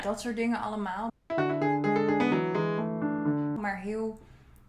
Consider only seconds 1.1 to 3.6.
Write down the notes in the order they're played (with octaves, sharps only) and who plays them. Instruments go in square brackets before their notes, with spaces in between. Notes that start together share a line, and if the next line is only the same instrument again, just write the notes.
[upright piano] E4
[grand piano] D3 [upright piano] F#4
[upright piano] E4
[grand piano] D3 [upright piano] G#4
[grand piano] G#3 [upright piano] G#4
[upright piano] A4
[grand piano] D4 [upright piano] G#4
[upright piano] B3
[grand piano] E3 [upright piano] F#3
[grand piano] E3 [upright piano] G#3
[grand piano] A3
D4
D3